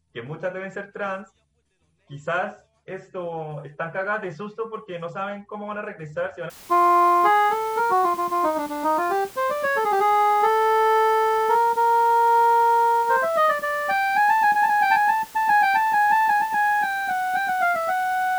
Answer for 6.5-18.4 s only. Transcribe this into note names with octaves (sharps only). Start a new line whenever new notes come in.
F4
G#4
A4
A#4
F#4
F4
F4
F4
D#4
D4
D4
D#4
F4
G4
C5
D5
C#5
A4
G#4
G4
G#4
A4
A#4
A#4
C5
E5
D#5
D5
D5
G5
G#5
A5
G#5
G#5
A5
G#5
G5
A5
G#5
A5
A5
G#5
G5
A5
G#5
A5
G#5
A5
G#5
G5
F#5
G5
F#5
F5
E5
F#5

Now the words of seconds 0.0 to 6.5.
que muchas deben ser trans, quizás esto, están cagadas de susto porque no saben cómo van a regresar, si van